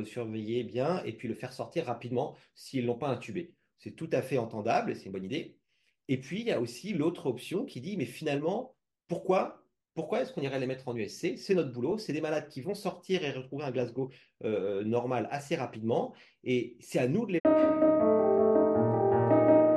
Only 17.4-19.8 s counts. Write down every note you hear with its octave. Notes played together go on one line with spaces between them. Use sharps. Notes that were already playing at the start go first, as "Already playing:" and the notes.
D#4
D#4
D#4
A3
G4
A3
D#4
A#2
G4
A#2
D#4
D#4